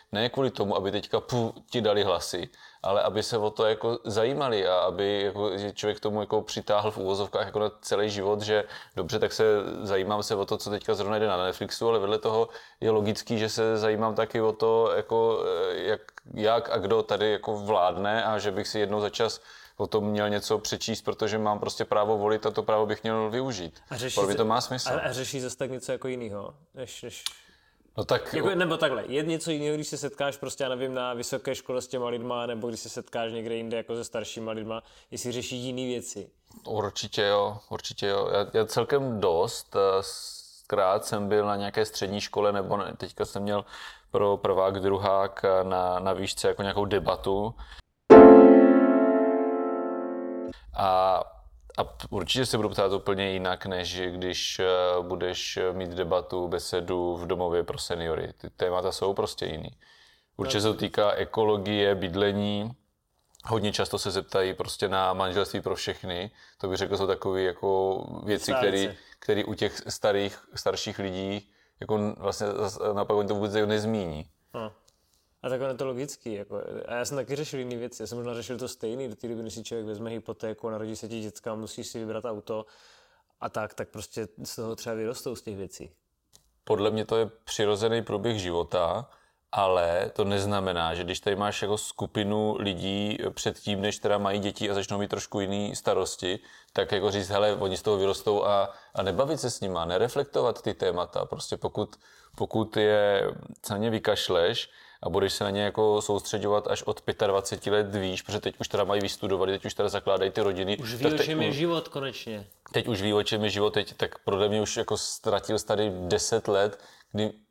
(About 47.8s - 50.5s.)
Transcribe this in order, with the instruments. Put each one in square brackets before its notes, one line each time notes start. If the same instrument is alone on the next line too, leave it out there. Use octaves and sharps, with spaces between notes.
[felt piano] A3 C4 C#4 F4 A4 E5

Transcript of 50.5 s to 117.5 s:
a a určitě se budu ptát úplně jinak, než když eh, budeš mít debatu, besedu v domově pro seniory. Ty témata jsou prostě jiný. Určitě se to týká ekologie, bydlení. Hodně často se zeptají prostě na manželství pro všechny. To bych řekl, jsou takové jako věci, které u těch starých, starších lidí jako vlastně naopak oni to vůbec nezmíní. No. A tak je to logický. Jako, a já jsem taky řešil jiné věci. Já jsem možná řešil to stejný. Do té doby, si člověk vezme hypotéku, narodí se ti děcka, musíš si vybrat auto a tak, tak prostě z toho třeba vyrostou z těch věcí. Podle mě to je přirozený průběh života ale to neznamená, že když tady máš jako skupinu lidí předtím, než teda mají děti a začnou mít trošku jiný starosti, tak jako říct, hele, oni z toho vyrostou a, a nebavit se s nima, nereflektovat ty témata. Prostě pokud, pokud je na ně vykašleš a budeš se na ně jako soustředovat až od 25 let výš, protože teď už teda mají vystudovat, teď už teda zakládají ty rodiny. Už ví, o čem je život konečně. Teď už ví, o čem je život, teď tak podle mě už jako ztratil tady 10 let, kdy